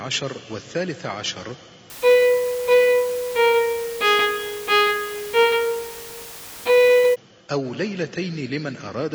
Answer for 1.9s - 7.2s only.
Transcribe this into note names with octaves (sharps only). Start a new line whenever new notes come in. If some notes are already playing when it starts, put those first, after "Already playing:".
B4
B4
A#4
G#4
G#4
A#4
B4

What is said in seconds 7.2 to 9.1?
أو ليلتين لمن أراد